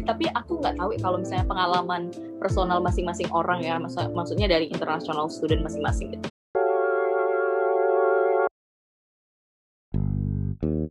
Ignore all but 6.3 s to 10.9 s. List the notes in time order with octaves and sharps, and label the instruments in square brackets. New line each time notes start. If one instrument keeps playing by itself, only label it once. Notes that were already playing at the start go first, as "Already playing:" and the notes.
[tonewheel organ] F#4 G4 A4 C#5 F5
[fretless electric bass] G1
D#2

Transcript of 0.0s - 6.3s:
Tapi aku nggak tahu ya kalau misalnya pengalaman personal masing-masing orang ya, Maksud, maksudnya dari international student masing-masing gitu.